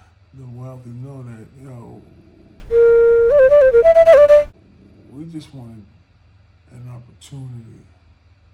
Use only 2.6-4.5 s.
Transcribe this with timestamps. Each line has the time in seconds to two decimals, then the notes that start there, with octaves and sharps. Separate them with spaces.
2.71 A#4
3.31 D5
3.39 C5
3.50 D5
3.61 C5
3.73 A#4
3.84 E5
3.95 E5
4.06 E5
4.14 C5
4.17 D5
4.29 D5